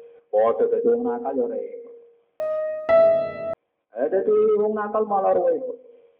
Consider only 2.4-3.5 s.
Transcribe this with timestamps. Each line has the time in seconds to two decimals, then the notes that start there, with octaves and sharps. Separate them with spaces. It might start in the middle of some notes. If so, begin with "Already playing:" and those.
Already playing: D#5
2.89 E5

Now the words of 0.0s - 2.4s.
Foto dadi wong nakal repot.